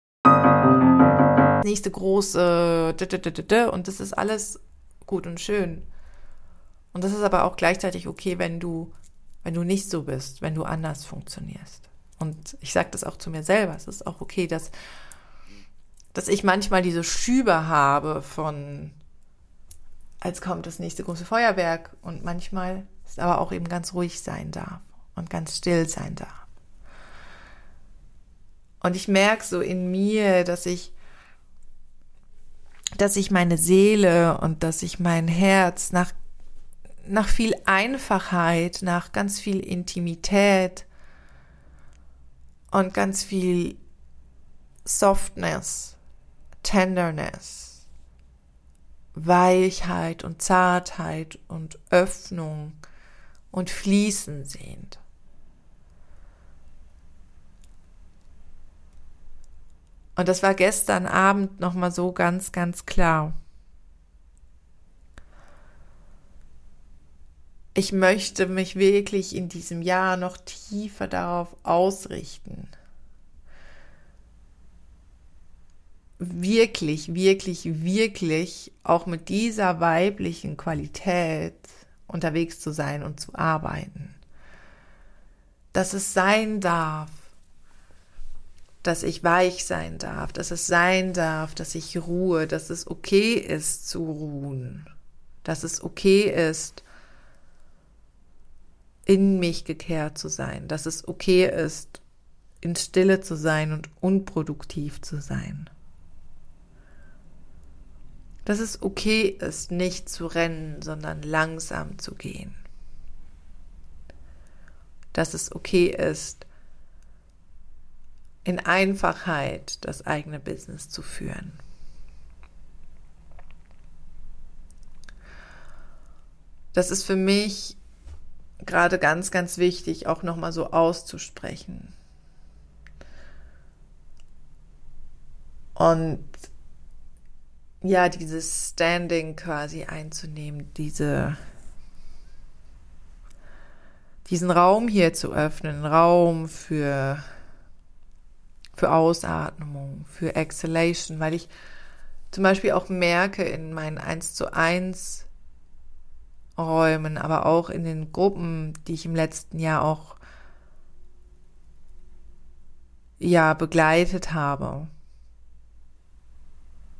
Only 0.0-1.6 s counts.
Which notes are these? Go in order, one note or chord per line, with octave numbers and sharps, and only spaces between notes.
G1 D#6
G1
C3
F2
G1
G1
G1